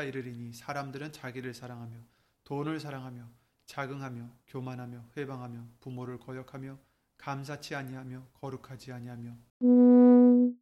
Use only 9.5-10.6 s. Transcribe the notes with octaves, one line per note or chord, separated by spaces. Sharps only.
B3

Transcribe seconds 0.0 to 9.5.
이르리니 사람들은 자기를 사랑하며 돈을 사랑하며 자긍하며 교만하며 회방하며 부모를 거역하며 감사치 아니하며 거룩하지 아니하며